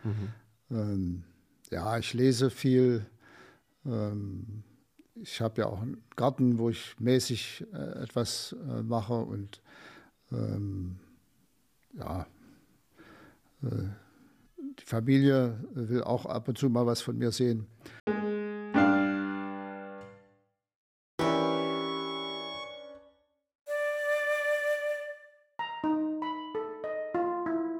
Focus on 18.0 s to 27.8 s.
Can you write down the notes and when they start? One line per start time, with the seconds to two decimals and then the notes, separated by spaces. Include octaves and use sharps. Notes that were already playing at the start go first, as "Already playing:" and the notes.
18.07 G#3
18.74 G2 D4 F5
21.19 E3 C#4 D4 G4 A#4 B4 C#6
23.68 D5
25.59 A#5
25.84 D#4
26.22 B5
26.55 A4
26.84 D#5
27.15 F4
27.46 E4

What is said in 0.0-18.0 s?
Mhm. Ähm, ja, ich lese viel. Ähm, ich habe ja auch einen Garten, wo ich mäßig äh, etwas äh, mache und ähm, ja, äh, die Familie will auch ab und zu mal was von mir sehen.